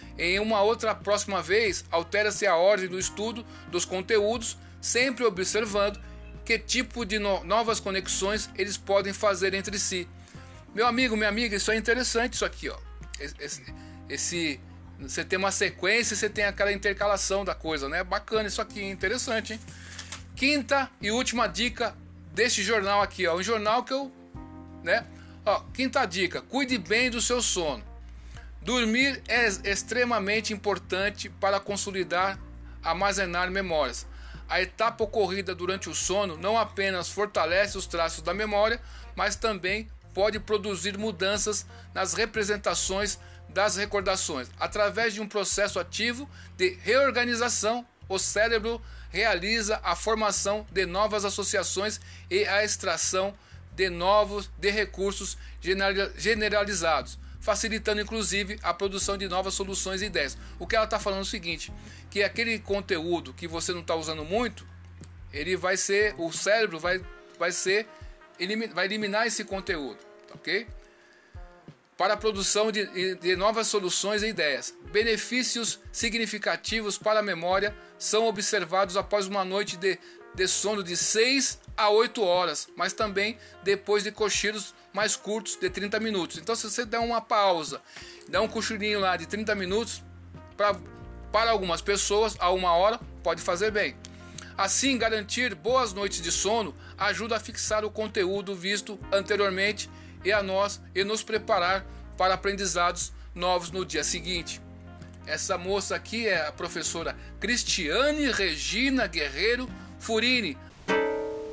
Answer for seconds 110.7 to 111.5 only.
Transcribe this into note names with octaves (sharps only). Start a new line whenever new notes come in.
C#4 D#4 A4 B4 D5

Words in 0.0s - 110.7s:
Em uma outra próxima vez, altera-se a ordem do estudo dos conteúdos, sempre observando que tipo de no novas conexões eles podem fazer entre si. Meu amigo, minha amiga, isso é interessante isso aqui, ó. Esse, esse você tem uma sequência, você tem aquela intercalação da coisa, né? Bacana isso aqui, interessante, hein? Quinta e última dica deste jornal aqui, ó, um jornal que eu, né? Ó, quinta dica: cuide bem do seu sono. Dormir é extremamente importante para consolidar, armazenar memórias. A etapa ocorrida durante o sono não apenas fortalece os traços da memória, mas também pode produzir mudanças nas representações das recordações. Através de um processo ativo de reorganização, o cérebro realiza a formação de novas associações e a extração de novos de recursos generalizados, facilitando inclusive a produção de novas soluções e ideias. O que ela está falando é o seguinte, que aquele conteúdo que você não está usando muito, ele vai ser, o cérebro vai, vai ser, vai eliminar esse conteúdo, ok? Para a produção de, de, novas soluções e ideias. Benefícios significativos para a memória são observados após uma noite de, de sono de 6 a 8 horas, mas também depois de cochilos mais curtos de 30 minutos. Então, se você der uma pausa, der um cochilinho lá de 30 minutos, pra, para algumas pessoas, a uma hora, pode fazer bem. Assim, garantir boas noites de sono ajuda a fixar o conteúdo visto anteriormente e a nós e nos preparar para aprendizados novos no dia seguinte. Essa moça aqui é a professora Cristiane Regina Guerreiro Furini.